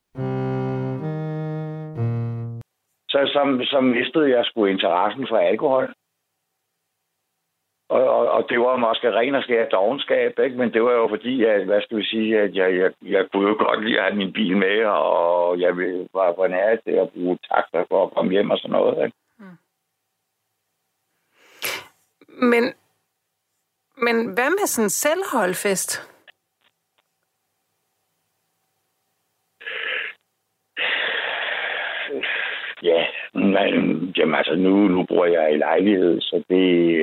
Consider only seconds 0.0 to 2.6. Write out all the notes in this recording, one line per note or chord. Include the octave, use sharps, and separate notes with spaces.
C3 G3
D#3
A#2